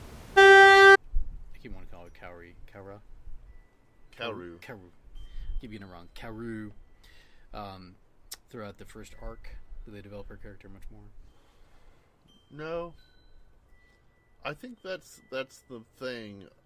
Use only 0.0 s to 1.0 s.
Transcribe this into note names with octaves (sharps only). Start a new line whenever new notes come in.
G4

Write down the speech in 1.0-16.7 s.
I keep wanting to call it Kauri, Kaura, Karu. Karu. Keep getting it wrong. Karu. Um, throughout the first arc, do they develop her character much more? No. I think that's that's the thing.